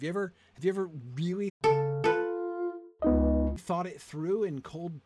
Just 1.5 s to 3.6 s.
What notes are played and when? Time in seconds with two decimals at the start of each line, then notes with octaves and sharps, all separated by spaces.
1.64 C#3 A4
2.04 F4 A4 B4
3.02 C#2 B3 D#4 D#5